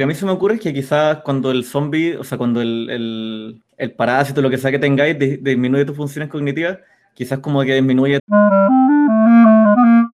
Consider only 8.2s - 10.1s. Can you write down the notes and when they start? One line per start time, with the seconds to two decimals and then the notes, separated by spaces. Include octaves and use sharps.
8.31 G#3
8.50 G3
8.68 C4
8.88 D4
9.07 A3
9.26 A#3
9.45 A3
9.65 G#3
9.76 B3
9.83 A#3